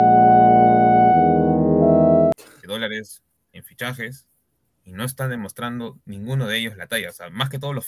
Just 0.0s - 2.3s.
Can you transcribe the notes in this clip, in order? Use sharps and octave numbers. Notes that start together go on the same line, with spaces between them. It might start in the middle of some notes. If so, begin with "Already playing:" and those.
Already playing: A#1 A#2 G#3 F#5
E2 D#3 G#3
E5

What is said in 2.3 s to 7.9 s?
de dólares en fichajes y no están demostrando ninguno de ellos la talla, o sea, más que todos los